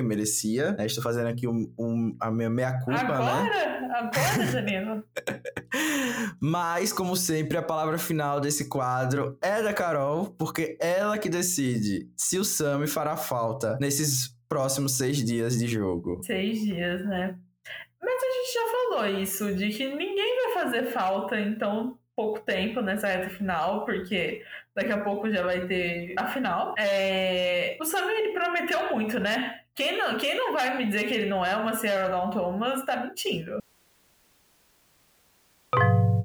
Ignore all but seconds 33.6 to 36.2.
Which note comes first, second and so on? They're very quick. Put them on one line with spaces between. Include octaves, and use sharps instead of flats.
B2 G#2 F3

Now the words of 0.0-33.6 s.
merecia. né? Estou fazendo aqui um, um- a minha meia-culpa, né? Agora? Agora, Danilo? Mas, como sempre, a palavra final desse quadro é da Carol, porque ela que decide se o Sammy fará falta nesses próximos seis dias de jogo. Seis dias, né? Mas a gente já falou isso, de que ninguém vai fazer falta em tão pouco tempo nessa reta final, porque daqui a pouco já vai ter a final. É... O Sammy, ele prometeu muito, né? Quem não, quem não vai me dizer que ele não é uma Sierra Dawn Thomas tá mentindo.